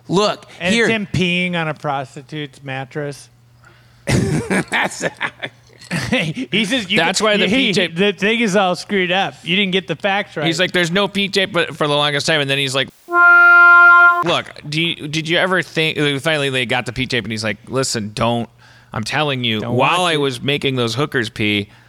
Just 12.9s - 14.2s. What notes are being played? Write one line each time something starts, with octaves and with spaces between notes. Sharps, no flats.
F4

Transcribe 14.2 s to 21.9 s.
"Look, do you, did you ever think?" Finally, they got the P tape, and he's like, "Listen, don't. I'm telling you, Don't while watch I it." was making those hookers pee."